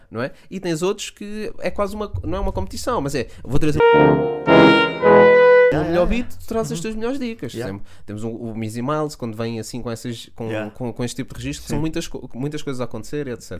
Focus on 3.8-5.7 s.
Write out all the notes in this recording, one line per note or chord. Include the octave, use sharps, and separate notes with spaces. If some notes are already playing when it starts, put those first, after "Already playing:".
Already playing: A#4
D2 C3 F3
C#2 C3 E3 G#3 A#4
E2 B2 G#3 B4